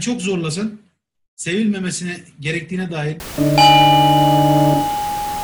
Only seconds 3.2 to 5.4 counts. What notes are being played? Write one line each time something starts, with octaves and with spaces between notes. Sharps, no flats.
D3 D4 D#4
G#5 F#7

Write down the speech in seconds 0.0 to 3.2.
çok zorlasan sevilmemesine gerektiğine dair